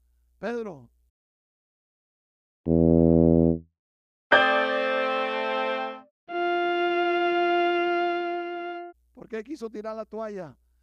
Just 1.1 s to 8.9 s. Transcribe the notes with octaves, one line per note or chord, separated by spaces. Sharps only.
E2
A3 C4 D5 D#6 G6
F4 F5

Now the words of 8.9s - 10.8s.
¿por qué quiso tirar la toalla?